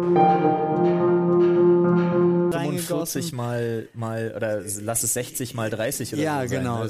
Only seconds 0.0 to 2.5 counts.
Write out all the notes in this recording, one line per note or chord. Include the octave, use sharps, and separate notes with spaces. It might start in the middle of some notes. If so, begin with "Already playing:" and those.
Already playing: F3
D#3 G5
D#3
F3
F3
F3
F3
F3
F3